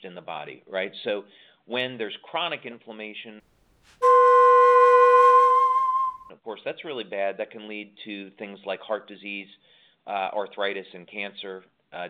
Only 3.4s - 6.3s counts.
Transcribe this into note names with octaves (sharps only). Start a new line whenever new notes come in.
B4 C6